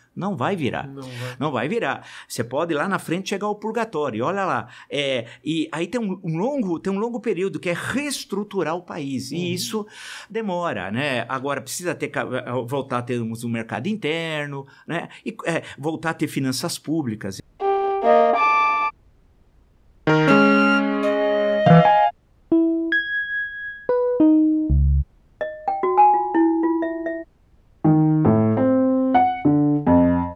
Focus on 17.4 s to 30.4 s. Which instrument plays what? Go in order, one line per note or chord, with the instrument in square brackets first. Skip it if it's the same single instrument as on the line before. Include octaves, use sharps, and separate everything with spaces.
[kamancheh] G4
A#3 D#5
A5 D6
[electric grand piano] D#3 A#4
[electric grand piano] G#3 C#4 [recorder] F6
[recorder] D#5
[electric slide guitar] D#3 E3 [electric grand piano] F5
[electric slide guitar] G#5
[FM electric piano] E4
G#6
B4
D#4
C#2
[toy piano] D#5
G5
F#4
G#5
F4
E4
F4
E5
E5
[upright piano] D#3
A2
C4
F#5
D3
F2